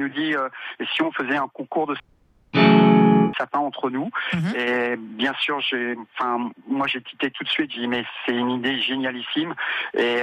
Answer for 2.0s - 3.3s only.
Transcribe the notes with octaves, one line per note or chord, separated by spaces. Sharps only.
C#3 E3 F#3 G#3 A3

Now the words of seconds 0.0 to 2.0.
nous dit euh, si on faisait un concours de